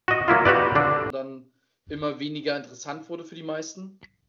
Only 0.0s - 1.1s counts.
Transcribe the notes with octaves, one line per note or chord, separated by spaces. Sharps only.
F#4 D#5
F#3 A#3 E4 F4
F#4 G4 B4 D5
D3 D4